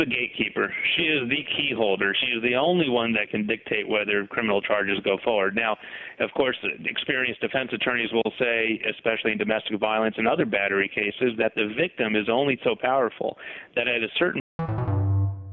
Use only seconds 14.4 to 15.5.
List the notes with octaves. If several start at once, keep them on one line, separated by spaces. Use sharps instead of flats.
E3
A2
B2
G2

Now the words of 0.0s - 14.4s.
the gatekeeper. She is the key holder. She is the only one that can dictate whether criminal charges go forward. Now, of course, experienced defense attorneys will say, especially in domestic violence and other battery cases, that the victim is only so powerful that at a certain